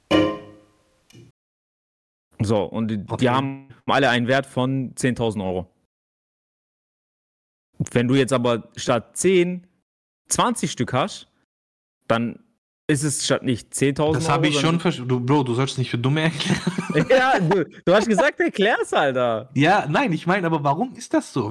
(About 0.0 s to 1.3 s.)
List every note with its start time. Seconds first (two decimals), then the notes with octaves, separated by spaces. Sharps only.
0.11 G#2 D4 E4 F4 C5 A#5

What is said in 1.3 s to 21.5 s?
So, und die, Okay. die haben alle einen Wert von 10.000 Euro. Wenn du jetzt aber statt 10 20 Stück hast, dann ist es statt nicht 10.000 Euro. Das habe ich schon verstanden. Du, Bro, du sollst nicht für Dumme erklären. ja, du, du hast gesagt, erklär's, Alter. Ja, nein, ich meine, aber warum ist das so?